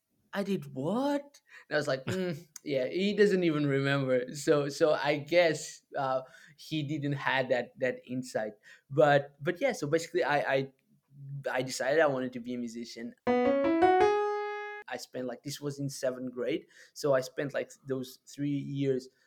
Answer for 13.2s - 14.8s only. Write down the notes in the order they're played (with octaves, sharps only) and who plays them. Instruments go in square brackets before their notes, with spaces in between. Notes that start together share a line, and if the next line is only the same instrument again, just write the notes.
[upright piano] B3
C#4
E4
F#4
G#4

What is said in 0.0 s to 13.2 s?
I did what?" And I was like, "Mm, "Yeah, he doesn't even remember." So so I guess uh, he didn't had that that insight. But but yeah, so basically I I I decided I wanted to be a musician.